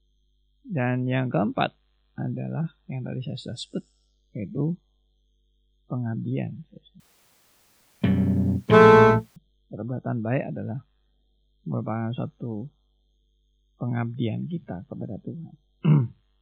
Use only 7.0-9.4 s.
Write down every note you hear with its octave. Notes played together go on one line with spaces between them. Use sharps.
F#2 B2 G3
A#1 A2 F3 G#3 A3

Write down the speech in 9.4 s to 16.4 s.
Perbuatan baik adalah merupakan suatu pengabdian kita kepada Tuhan.